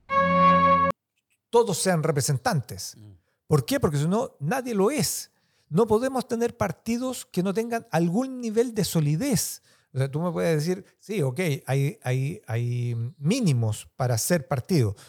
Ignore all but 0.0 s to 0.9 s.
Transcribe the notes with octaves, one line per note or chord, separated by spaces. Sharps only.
F2 C#5